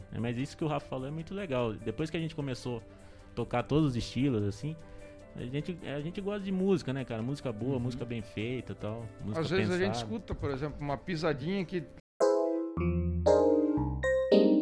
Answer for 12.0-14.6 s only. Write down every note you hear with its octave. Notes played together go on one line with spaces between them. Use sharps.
E4 G#4 B4 C5 E5
E2 F3
D4 D#4 G#4 A#4 C5
C2
C5 A#6
G3 G#3 A#3 C4 D4 D#4